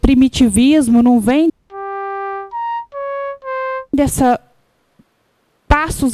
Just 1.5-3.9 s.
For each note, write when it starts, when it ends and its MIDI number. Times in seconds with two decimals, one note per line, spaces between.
1.72 2.47 67
2.53 2.80 82
2.94 3.32 73
3.44 3.79 72